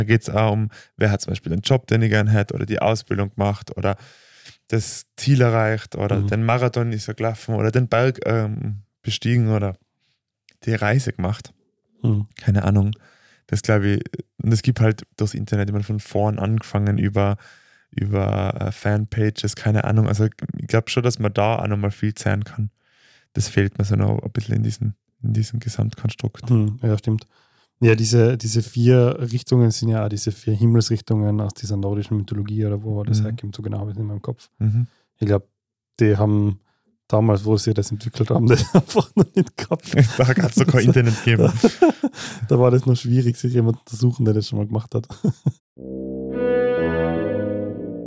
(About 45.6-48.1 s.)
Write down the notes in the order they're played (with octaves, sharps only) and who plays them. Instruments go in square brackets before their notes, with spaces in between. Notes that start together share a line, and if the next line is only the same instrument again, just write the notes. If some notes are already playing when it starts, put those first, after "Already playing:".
[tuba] C2
[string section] B3
[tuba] E2
G#2
A#1